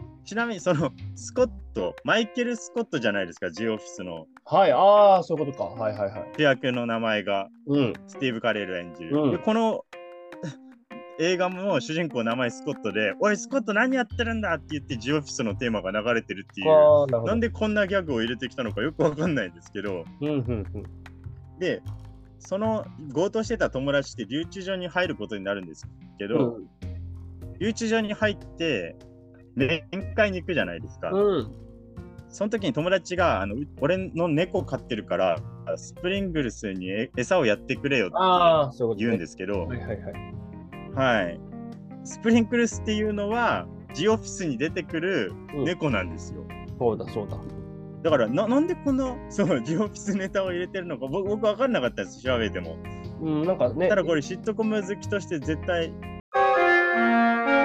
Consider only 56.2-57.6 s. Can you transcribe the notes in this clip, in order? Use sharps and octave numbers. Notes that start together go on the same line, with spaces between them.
G4 C5 C#5 D#6
F4
A#3
C#4 A#4